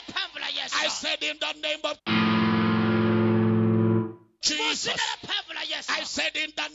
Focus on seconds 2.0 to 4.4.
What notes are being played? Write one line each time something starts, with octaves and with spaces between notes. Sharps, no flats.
A2 F3